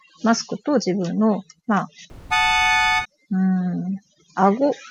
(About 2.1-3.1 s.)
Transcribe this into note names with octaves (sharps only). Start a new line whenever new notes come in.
F#5 A5 D#6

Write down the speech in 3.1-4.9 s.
うん、顎